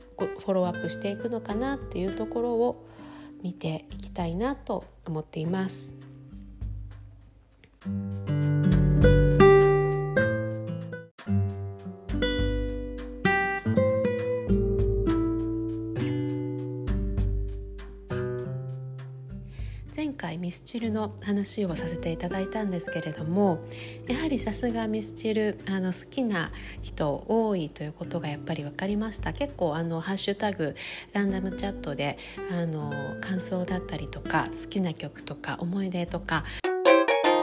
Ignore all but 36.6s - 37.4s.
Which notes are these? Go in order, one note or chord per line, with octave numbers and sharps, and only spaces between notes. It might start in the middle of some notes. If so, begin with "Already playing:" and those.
F#4
E4 G4 C5 C#5
A#4 C#5 G#5
D#3 F3 D#4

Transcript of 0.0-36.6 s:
フォローアップしていくのかなっていうところを見ていきたいなと思っています。チルの話をさせていただいたんですけれどもやはりさすがミスチルあの好きな人多いということがやっぱり分かりました結構あのハッシュタグランダムチャットであの感想だったりとか好きな曲とか思い出とか